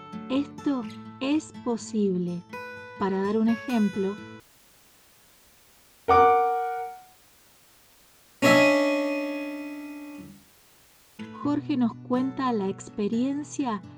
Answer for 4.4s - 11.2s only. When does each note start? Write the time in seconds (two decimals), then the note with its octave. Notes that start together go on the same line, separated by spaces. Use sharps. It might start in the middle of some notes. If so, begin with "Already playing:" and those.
6.08 A#4 F#5 D6
8.42 C#4 D4 C#5 D#5 E5 G#5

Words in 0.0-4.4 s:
Esto es posible. Para dar un ejemplo,